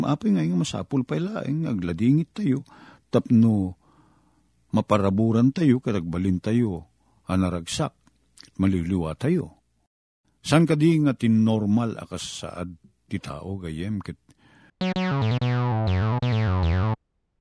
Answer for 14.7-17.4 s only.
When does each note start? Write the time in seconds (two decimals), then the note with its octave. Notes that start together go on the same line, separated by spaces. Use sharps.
14.81 F#3
14.96 F#3
15.11 C#3
15.22 A2
15.31 B2
15.41 B2
15.72 A2
15.87 F#2
16.02 A2
16.12 B2
16.22 B2
16.32 A2
16.47 F#2
16.63 E2
16.73 F#2
16.83 A2